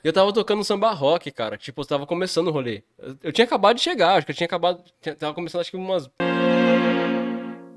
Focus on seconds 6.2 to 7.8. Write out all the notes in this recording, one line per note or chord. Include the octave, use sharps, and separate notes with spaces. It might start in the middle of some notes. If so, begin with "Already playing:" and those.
Already playing: F3 A#3 C#4 C5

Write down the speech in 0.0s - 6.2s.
Eu tava tocando samba rock, cara. Tipo, eu tava começando o rolê. Eu, eu tinha acabado de chegar, acho que eu tinha acabado. tinha- Tava começando acho que umas.